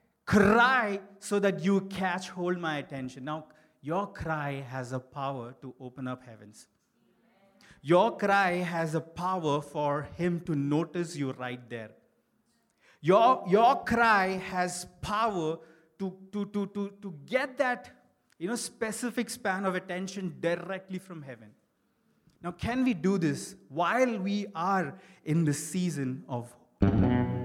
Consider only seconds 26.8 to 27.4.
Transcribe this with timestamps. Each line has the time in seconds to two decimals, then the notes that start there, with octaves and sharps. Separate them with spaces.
26.82 G2
26.87 C3
26.93 A2
26.98 F#2
27.03 B2